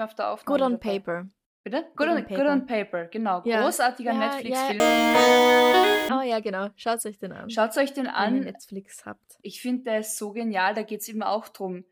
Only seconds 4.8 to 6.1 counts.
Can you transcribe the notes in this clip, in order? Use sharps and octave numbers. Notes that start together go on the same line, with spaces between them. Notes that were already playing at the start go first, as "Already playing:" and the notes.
Already playing: A#3 D#4
B3 D#4
F#4
G#4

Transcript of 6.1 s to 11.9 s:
Ja, oh ja, genau. Schaut euch den an. Schaut euch den wenn ihr an. Netflix habt. Ich finde, der ist so genial. Da geht's eben auch drum.